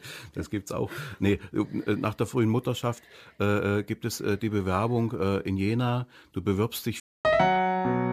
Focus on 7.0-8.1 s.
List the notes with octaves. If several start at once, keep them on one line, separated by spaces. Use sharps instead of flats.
D#5
E5
F#3 F#5
B2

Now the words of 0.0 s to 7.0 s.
das gibt's auch. Nee, äh, nach der frühen Mutterschaft äh, gibt es äh, die Bewerbung äh, in Jena. Du bewirbst dich